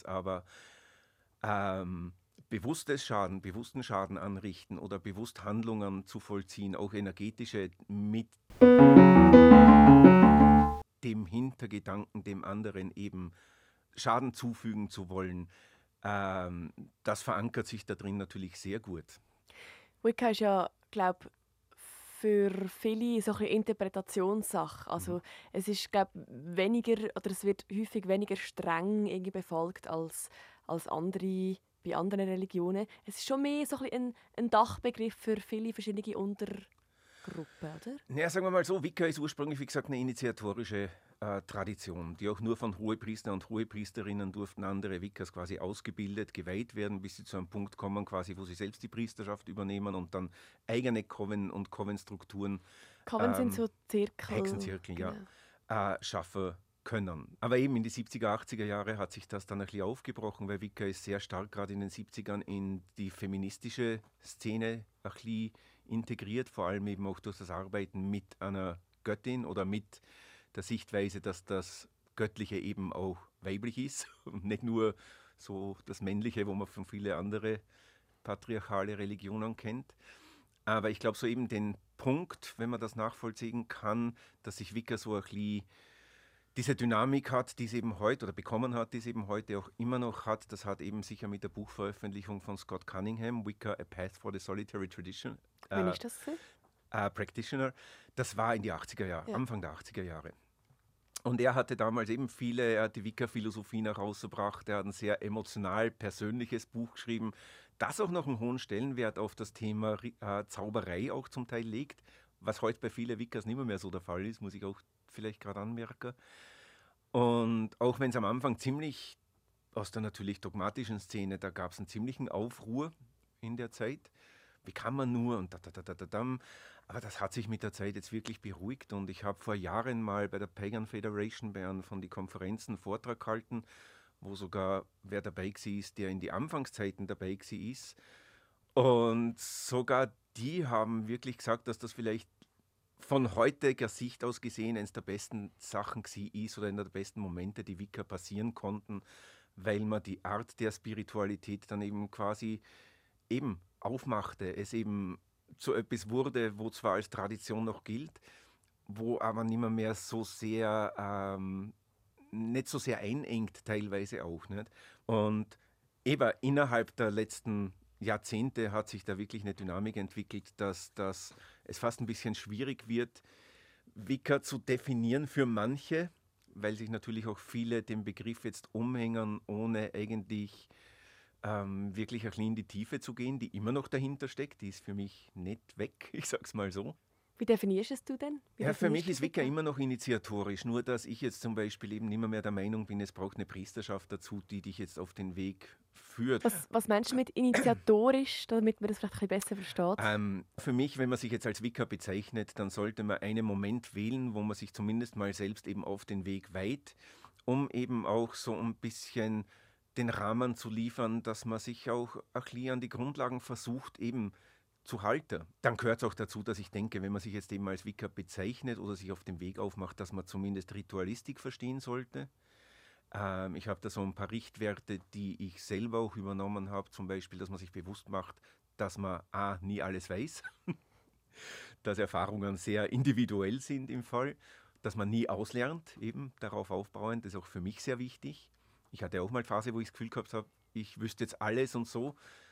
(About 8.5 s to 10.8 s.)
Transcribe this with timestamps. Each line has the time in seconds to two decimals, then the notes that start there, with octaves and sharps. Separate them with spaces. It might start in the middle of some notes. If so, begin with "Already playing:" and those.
8.61 B3
8.78 C#3
8.96 F#3
9.15 E2
9.33 B3
9.51 D2
9.68 D2
9.86 C#3
10.04 F#3
10.22 D2
10.40 D2